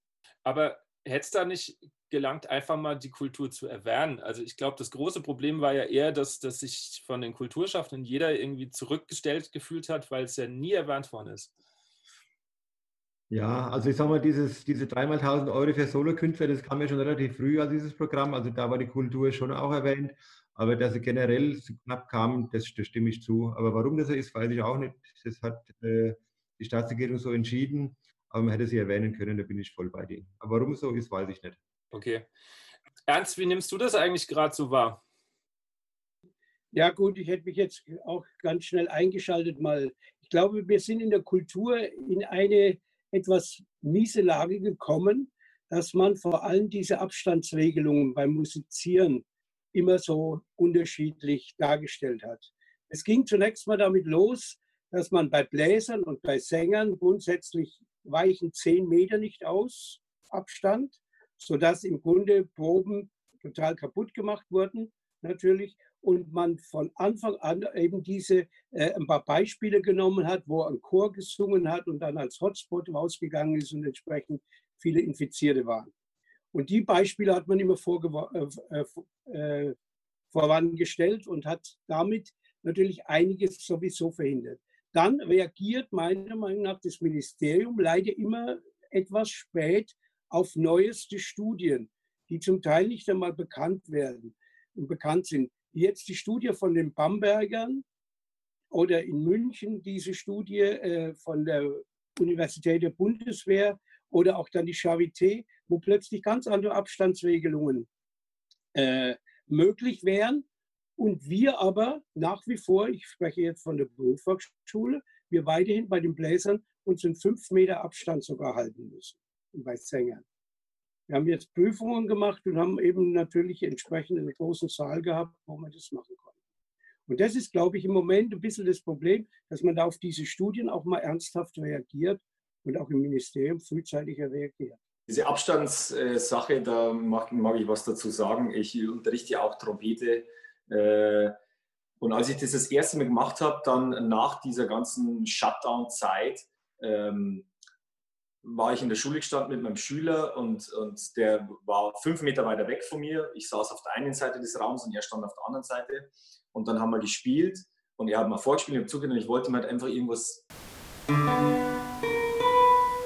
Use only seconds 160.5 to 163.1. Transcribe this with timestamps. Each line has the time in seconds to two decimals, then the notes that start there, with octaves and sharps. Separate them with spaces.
161.09 D3
161.27 B3
162.03 A#4
162.40 B4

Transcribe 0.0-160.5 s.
Aber hätte es da nicht gelangt, einfach mal die Kultur zu erwähnen? Also ich glaube, das große Problem war ja eher, dass, dass sich von den Kulturschaffenden jeder irgendwie zurückgestellt gefühlt hat, weil es ja nie erwähnt worden ist. Ja, also ich sag mal, dieses, diese dreimal 1000 Euro für Solokünstler, das kam ja schon relativ früh als dieses Programm. Also da war die Kultur schon auch erwähnt. Aber dass sie generell so knapp kam, das, das stimme ich zu. Aber warum das so ist, weiß ich auch nicht. Das hat äh, die Staatsregierung so entschieden. Aber man hätte sie erwähnen können, da bin ich voll bei denen. Aber warum es so ist, weiß ich nicht. Okay. Ernst, wie nimmst du das eigentlich gerade so wahr? Ja gut, ich hätte mich jetzt auch ganz schnell eingeschaltet mal. Ich glaube, wir sind in der Kultur in eine etwas miese Lage gekommen, dass man vor allem diese Abstandsregelungen beim Musizieren immer so unterschiedlich dargestellt hat. Es ging zunächst mal damit los, dass man bei Bläsern und bei Sängern grundsätzlich weichen zehn Meter nicht aus Abstand, sodass im Grunde Proben total kaputt gemacht wurden, natürlich und man von Anfang an eben diese äh, ein paar Beispiele genommen hat, wo ein Chor gesungen hat und dann als Hotspot rausgegangen ist und entsprechend viele Infizierte waren. Und die Beispiele hat man immer äh, äh, äh, vorangestellt und hat damit natürlich einiges sowieso verhindert. Dann reagiert meiner Meinung nach das Ministerium leider immer etwas spät auf neueste Studien, die zum Teil nicht einmal bekannt werden und bekannt sind jetzt die Studie von den Bambergern oder in München diese Studie äh, von der Universität der Bundeswehr oder auch dann die Charité, wo plötzlich ganz andere Abstandsregelungen äh, möglich wären. Und wir aber nach wie vor, ich spreche jetzt von der Berufsfachschule, wir weiterhin bei den Bläsern uns in fünf Meter Abstand sogar halten müssen. Und bei Sängern. Wir haben jetzt Prüfungen gemacht und haben eben natürlich entsprechend einen großen Saal gehabt, wo man das machen konnte. Und das ist, glaube ich, im Moment ein bisschen das Problem, dass man da auf diese Studien auch mal ernsthaft reagiert und auch im Ministerium frühzeitig reagiert. Diese Abstandssache, da mag, mag, ich was dazu sagen. Ich unterrichte ja auch Trompete. Äh, und als ich das das erste Mal gemacht habe, dann nach dieser ganzen Shutdown-Zeit, ähm, war ich in der Schule gestanden mit meinem Schüler und, und der war fünf Meter weiter weg von mir. Ich saß auf der einen Seite des Raums und er stand auf der anderen Seite. Und dann haben wir gespielt und er hat mal vorgespielt, ich habe zugehört und ich wollte ihm halt einfach irgendwas